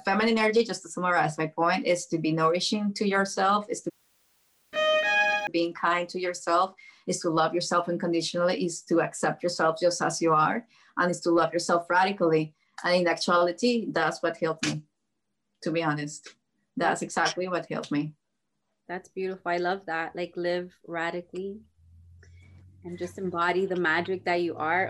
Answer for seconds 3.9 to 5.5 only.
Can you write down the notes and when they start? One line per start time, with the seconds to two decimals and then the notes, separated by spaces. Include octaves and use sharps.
4.74 D#5
5.05 G#5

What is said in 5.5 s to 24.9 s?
being kind to yourself, is to love yourself unconditionally, is to accept yourself just as you are, and is to love yourself radically. And in actuality, that's what helped me, to be honest. That's exactly what helped me. That's beautiful. I love that. Like live radically and just embody the magic that you are.